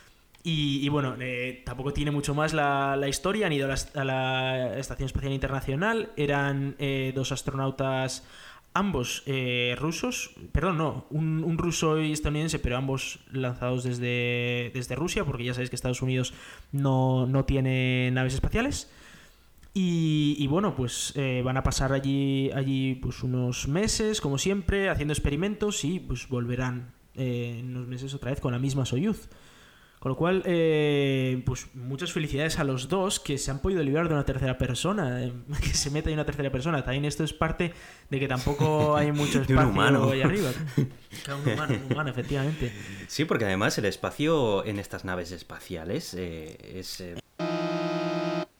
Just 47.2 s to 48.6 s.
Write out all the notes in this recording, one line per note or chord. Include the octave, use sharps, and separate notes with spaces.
E3 F3 D#4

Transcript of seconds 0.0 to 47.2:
Y, bueno, eh, tampoco tiene mucho más la, la, historia. Han ido a la, Estación Espacial Internacional. Eran eh, dos astronautas, ambos eh, rusos. Perdón, no, un, ruso y estadounidense, pero ambos lanzados desde, desde Rusia, porque ya sabéis que Estados Unidos no, no tiene naves espaciales. Y, bueno, pues van a pasar allí, allí pues unos meses, como siempre, haciendo experimentos y pues volverán en unos meses otra vez con la misma Soyuz. Con lo cual, eh, pues muchas felicidades a los dos que se han podido librar de una tercera persona, eh, que se meta en una tercera persona. También esto es parte de que tampoco hay mucho espacio ahí arriba. un humano, un humano, efectivamente. Sí, porque además el espacio en estas naves espaciales eh, es,